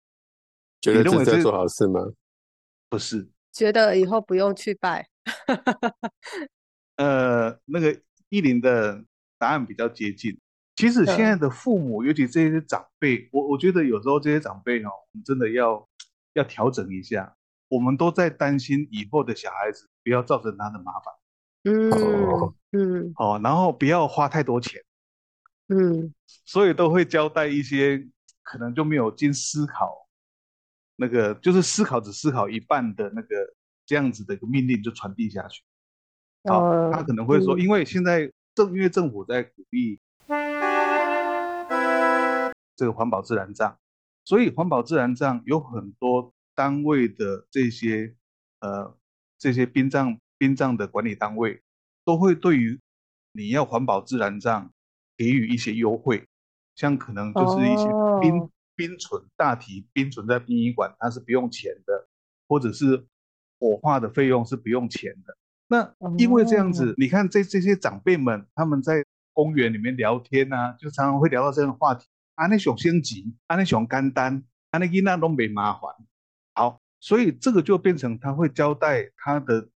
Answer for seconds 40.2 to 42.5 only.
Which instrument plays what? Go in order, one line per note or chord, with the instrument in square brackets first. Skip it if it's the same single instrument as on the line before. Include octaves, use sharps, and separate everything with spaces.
[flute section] D4
[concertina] F#4 G4 G#5
F4
[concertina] C4 B4 E5 [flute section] E4 G#6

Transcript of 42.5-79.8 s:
这个环保自然葬，所以环保自然葬有很多单位的这些呃这些殡葬殡葬的管理单位都会对于。你要环保自然上，给予一些优惠，像可能就是一些冰冰存大体冰存在殡仪馆，它是不用钱的，或者是火化的费用是不用钱的。那因为这样子，你看这这些长辈们他们在公园里面聊天呐，就常常会聊到这样的话题。啊，那熊先急，啊，那熊干单，啊，那囡那都没麻烦。好，所以这个就变成他会交代他的。